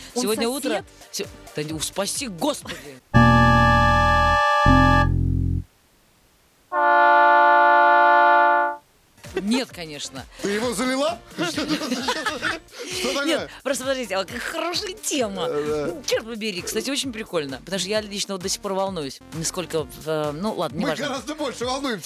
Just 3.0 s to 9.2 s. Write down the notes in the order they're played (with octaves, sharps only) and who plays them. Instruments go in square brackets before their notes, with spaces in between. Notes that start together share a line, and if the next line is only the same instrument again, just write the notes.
[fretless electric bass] E1 B2 A#3 [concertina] D5 G#5 A5
[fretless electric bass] F1 C4
[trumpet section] D4 F4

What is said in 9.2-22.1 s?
Нет, конечно. Ты его залила? Что такое? Нет, просто подождите, а какая хорошая тема. Черт побери, кстати, очень прикольно. Потому что я лично вот до сих пор волнуюсь. Нисколько, э, ну ладно, Мы неважно. гораздо больше волнуемся.